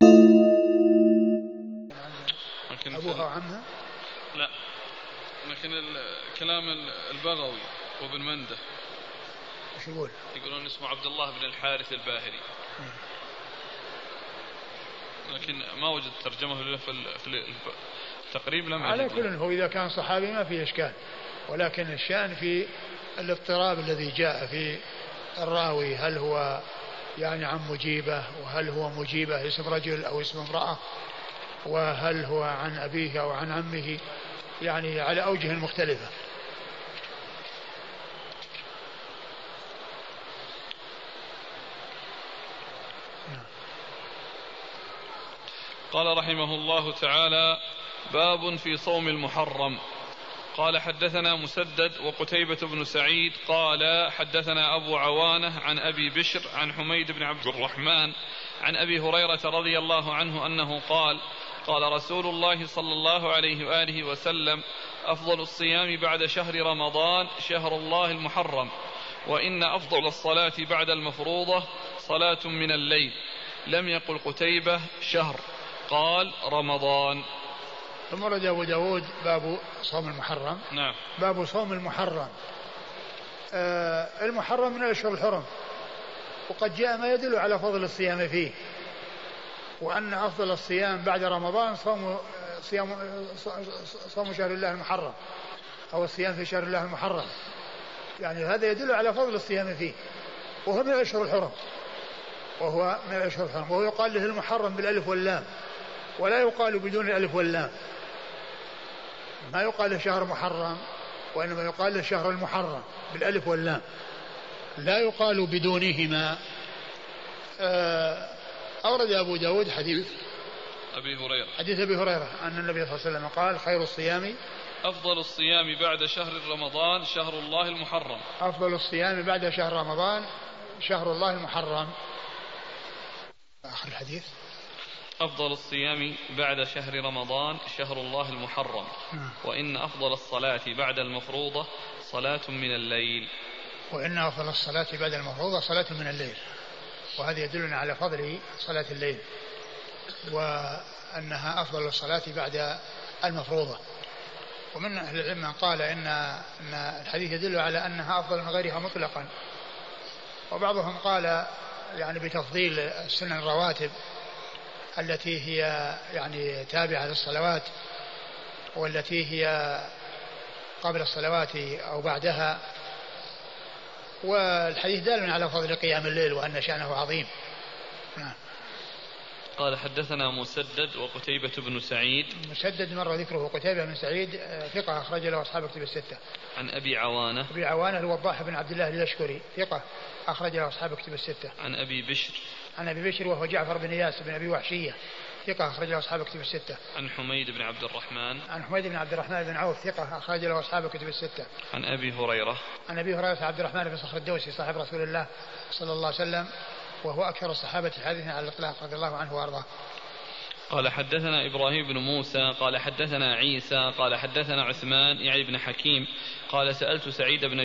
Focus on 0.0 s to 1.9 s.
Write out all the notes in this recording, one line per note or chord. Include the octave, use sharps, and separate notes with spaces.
A3 E4 F4 D#5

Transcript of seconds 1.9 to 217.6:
عن أبوها وعمها لا. لكن الكلام البغوي وابن منده. إيش يقول؟ يقولون اسمه عبد الله بن الحارث الباهلي. لكن ما وجد ترجمة له في التقريب لم على كل هو إذا كان صحابي ما في إشكال. ولكن الشأن في الاضطراب الذي جاء في الراوي هل هو يعني عن مجيبة وهل هو مجيبة اسم رجل أو اسم امرأة وهل هو عن أبيه أو عن عمه يعني على أوجه مختلفة. قال رحمه الله تعالى باب في صوم المحرم. قال حدثنا مسدد وقتيبة بن سعيد قال حدثنا أبو عوانة عن أبي بشر عن حميد بن عبد الرحمن عن أبي هريرة رضي الله عنه أنه قال قال رسول الله صلى الله عليه وآله وسلم أفضل الصيام بعد شهر رمضان شهر الله المحرم وإن أفضل الصلاة بعد المفروضة صلاة من الليل. لم يقل قتيبة شهر قال رمضان. ثم ورد أبو داود باب صوم المحرم. نعم. باب صوم المحرم. آه المحرم من الأشهر الحرم. وقد جاء ما يدل على فضل الصيام فيه. وأن أفضل الصيام بعد رمضان صوم صيام صوم شهر الله المحرم. أو الصيام في شهر الله المحرم. يعني هذا يدل على فضل الصيام فيه. وهو من الأشهر الحرم. وهو من الأشهر الحرم. وهو يقال له المحرم بالألف واللام. ولا يقال بدون الألف واللام. ما يقال له شهر محرم وإنما يقال له شهر المحرم بالألف واللام. لا يقال بدونهما. آه، أورد أبو داود حديث. أبي هريرة. حديث أبي هريرة أن النبي صلى الله عليه وسلم قال خير الصيام أفضل الصيام بعد شهر رمضان شهر الله المحرم. أفضل الصيام بعد شهر رمضان شهر الله المحرم. آخر الحديث. أفضل الصيام بعد شهر رمضان شهر الله المحرم. نعم. وإن أفضل الصلاة بعد المفروضة صلاة من الليل. وإن أفضل الصلاة بعد المفروضة صلاة من الليل. وهذا يدلنا على فضل صلاة الليل. وأنها أفضل الصلاة بعد المفروضة. ومن أهل العلم من قال إن أن الحديث يدل على أنها أفضل من غيرها مطلقا. وبعضهم قال يعني بتفضيل السنن الرواتب التي هي يعني تابعة للصلوات والتي هي قبل الصلوات أو بعدها. والحديث دال على فضل قيام الليل وأن شأنه عظيم. نعم. قال حدثنا مسدد وقتيبة بن سعيد. مسدد مر ذكره قتيبة بن سعيد آه، ثقة أخرج له أصحاب كتب الستة. عن أبي عوانة. أبي عوانة الوضاح بن عبد الله اليشكري ثقة أخرج له أصحاب كتب الستة. عن أبي بشر. عن أبي بشر وهو جعفر بن إياس بن أبي وحشية ثقة أخرج له أصحاب كتب الستة. عن حميد بن عبد الرحمن. عن حميد بن عبد الرحمن بن عوف ثقة أخرج له أصحاب كتب الستة. عن أبي هريرة. عن أبي هريرة عبد الرحمن بن صخر الدوسي صاحب رسول الله صلى الله عليه وسلم. وهو أكثر الصحابة حديثا على الإطلاق رضي الله عنه وأرضاه. قال حدثنا إبراهيم بن موسى قال حدثنا عيسى قال حدثنا عثمان يعني بن حكيم قال سألت سعيد بن